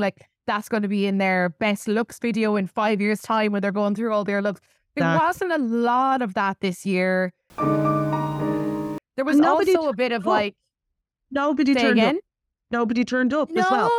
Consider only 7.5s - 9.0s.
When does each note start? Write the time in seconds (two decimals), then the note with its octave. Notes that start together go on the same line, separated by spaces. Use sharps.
7.58 D3 G#3 D#4 D6
7.85 D6
8.13 A#5
8.38 D#3 G#3 D4